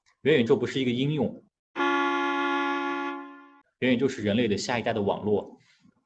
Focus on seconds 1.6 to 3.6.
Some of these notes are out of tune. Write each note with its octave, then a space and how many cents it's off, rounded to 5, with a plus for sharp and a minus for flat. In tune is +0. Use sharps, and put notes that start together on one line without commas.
C#4 +30 F4 +0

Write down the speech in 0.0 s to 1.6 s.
元宇宙不是一个应用，